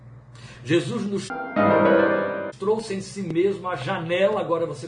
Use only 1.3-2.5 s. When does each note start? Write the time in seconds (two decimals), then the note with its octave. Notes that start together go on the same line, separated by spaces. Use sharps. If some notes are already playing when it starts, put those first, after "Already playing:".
Already playing: F5 G5
1.56 G#2 E3 G3 D#5 F5
1.70 A#4 C5
1.85 B4 C#5
1.99 C5 D5